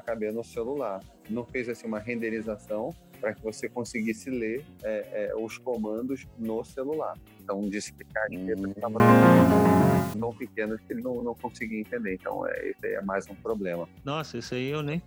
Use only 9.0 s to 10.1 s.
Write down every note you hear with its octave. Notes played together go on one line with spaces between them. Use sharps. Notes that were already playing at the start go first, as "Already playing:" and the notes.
Already playing: A#2 G#3
C4
F3
F#2
G#3
F#2
C#3